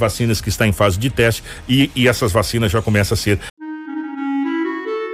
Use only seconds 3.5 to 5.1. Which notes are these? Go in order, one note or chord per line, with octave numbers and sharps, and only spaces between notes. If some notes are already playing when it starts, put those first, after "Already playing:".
D#4
C#4
D#4
C#4
C#4
E4
F#4
A4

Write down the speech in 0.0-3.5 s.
vacinas que está em fase de teste e, e essas vacinas já começam a ser